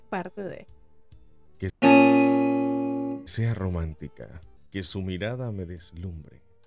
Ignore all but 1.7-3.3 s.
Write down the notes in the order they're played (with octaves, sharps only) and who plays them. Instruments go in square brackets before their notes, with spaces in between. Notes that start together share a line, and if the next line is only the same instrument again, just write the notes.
[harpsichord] A#2 C#4 G#5 A5 D#6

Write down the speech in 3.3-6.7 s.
sea romántica. Que su mirada me deslumbre.